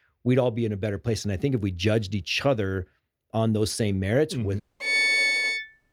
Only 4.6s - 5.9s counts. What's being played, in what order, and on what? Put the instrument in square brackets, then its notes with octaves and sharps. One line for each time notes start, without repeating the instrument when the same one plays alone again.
[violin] A6 C#7